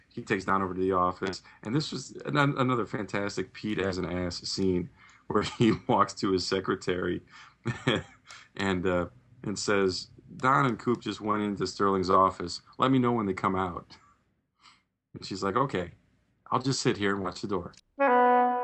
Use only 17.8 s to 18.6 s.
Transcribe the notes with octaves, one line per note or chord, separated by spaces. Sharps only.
C#4
B3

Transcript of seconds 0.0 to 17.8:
He takes Don over to the office, and this was an- another fantastic Pete as an ass scene where he walks to his secretary and uh, and says, "Don and Coop just went into Sterling's office. Let me know when they come out." And she's like, "Okay, I'll just sit here and watch the door.